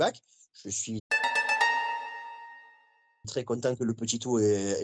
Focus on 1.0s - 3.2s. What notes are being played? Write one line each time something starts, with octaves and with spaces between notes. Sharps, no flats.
A5
A#5
A5
A5
A#5